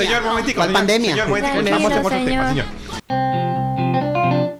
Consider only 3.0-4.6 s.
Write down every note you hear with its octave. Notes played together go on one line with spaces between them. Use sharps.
C2 C4
C3 F3
C2
C3 F3
C4
C2 D4
F4
C3 F3
D4